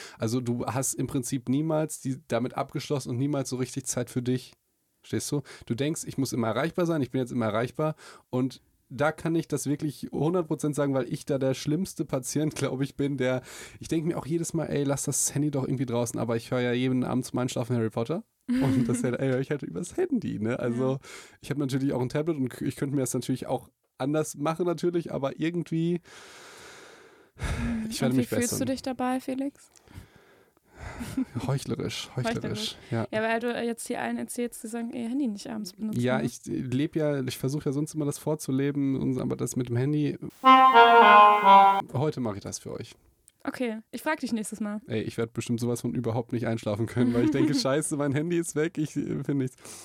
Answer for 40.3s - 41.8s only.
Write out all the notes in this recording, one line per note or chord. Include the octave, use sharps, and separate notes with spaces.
C4
A#3
A#3
G#3
G3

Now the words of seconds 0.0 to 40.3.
Also du hast im Prinzip niemals die, damit abgeschlossen und niemals so richtig Zeit für dich. Stehst du? Du denkst, ich muss immer erreichbar sein, ich bin jetzt immer erreichbar und da kann ich das wirklich 100% sagen, weil ich da der schlimmste Patient, glaube ich, bin, der, ich denke mir auch jedes Mal, ey, lass das Handy doch irgendwie draußen, aber ich höre ja jeden Abend zum Einschlafen Harry Potter. Und das ey, höre ich halt übers Handy, ne? Also, ich habe natürlich auch ein Tablet und ich könnte mir das natürlich auch anders machen, natürlich, aber irgendwie, ich werde Und wie mich fühlst du dich dabei, Felix? Heuchlerisch, heuchlerisch, Heuchlerisch. ja. Ja, weil du jetzt hier allen erzählst, die sagen, ihr Handy nicht abends benutzen. Ja, ne? ich lebe ja, ich versuche ja sonst immer das vorzuleben, aber das mit dem Handy,